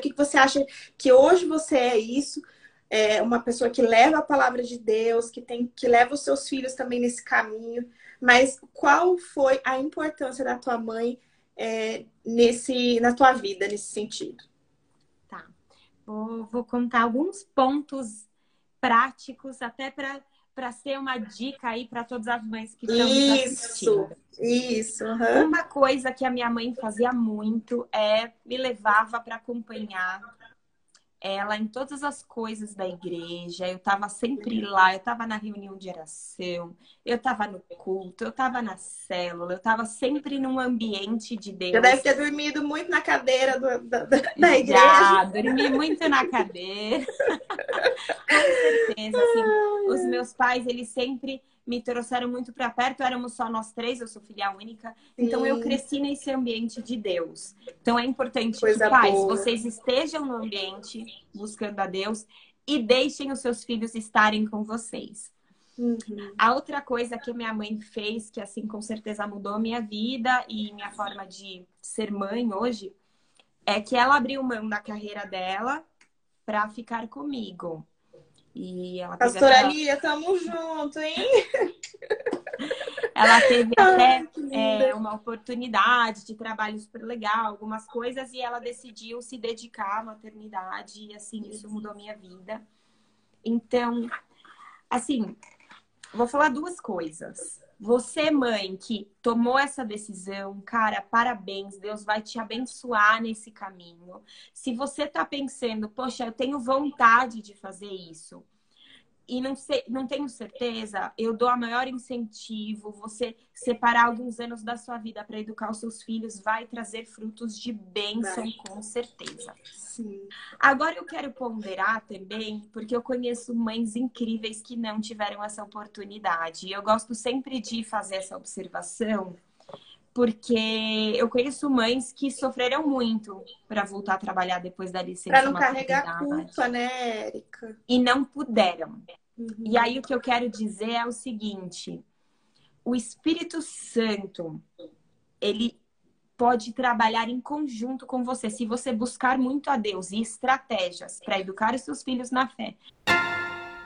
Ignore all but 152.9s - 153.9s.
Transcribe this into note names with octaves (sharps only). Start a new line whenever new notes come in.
F4 F5 A5 A#5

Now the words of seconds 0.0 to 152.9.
O que, que você acha que hoje você é isso? É uma pessoa que leva a palavra de Deus, que tem que leva os seus filhos também nesse caminho. Mas qual foi a importância da tua mãe é, nesse, na tua vida, nesse sentido. Tá. Vou, vou contar alguns pontos práticos, até para ser uma dica aí para todas as mães que estão isso, assistindo. Isso, uhum. Uma coisa que a minha mãe fazia muito é me levava para acompanhar ela em todas as coisas da igreja. Eu estava sempre lá, eu estava na reunião de oração, eu estava no culto, eu estava na célula, eu estava sempre num ambiente de Deus. Você deve ter dormido muito na cadeira do, do, da igreja. Já, dormi muito na cadeira. Com certeza, assim, os meus pais, eles sempre me trouxeram muito para perto, éramos só nós três, eu sou filha única, Sim. então eu cresci nesse ambiente de Deus. Então é importante Coisa que pais, boa. vocês estejam no ambiente buscando a Deus e deixem os seus filhos estarem com vocês. Uhum. A outra coisa que minha mãe fez, que assim com certeza mudou minha vida e minha forma de ser mãe hoje, é que ela abriu mão da carreira dela para ficar comigo. E ela Pastora até... Lia, tamo junto, hein? ela teve até é, uma oportunidade de trabalho super legal, algumas coisas, e ela decidiu se dedicar à maternidade, e assim, isso mudou a minha vida. Então, assim, vou falar duas coisas. Você, mãe, que tomou essa decisão, cara, parabéns, Deus vai te abençoar nesse caminho. Se você tá pensando, poxa, eu tenho vontade de fazer isso, e não, sei, não tenho certeza, eu dou a maior incentivo. Você separar alguns anos da sua vida para educar os seus filhos vai trazer frutos de bênção, com certeza. Sim. Agora eu quero ponderar também, porque eu conheço mães incríveis que não tiveram essa oportunidade. Eu gosto sempre de fazer essa observação, porque eu conheço mães que sofreram muito para voltar a trabalhar depois da licença. Para não carregar a culpa, né, Érica? E não puderam. Uhum. E aí o que eu quero dizer é o seguinte: o Espírito Santo, ele pode trabalhar em conjunto com você. Se você buscar muito a Deus e estratégias para educar os seus filhos na fé,